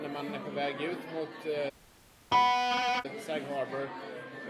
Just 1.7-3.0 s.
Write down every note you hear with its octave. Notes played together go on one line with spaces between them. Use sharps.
B3 F#5 B5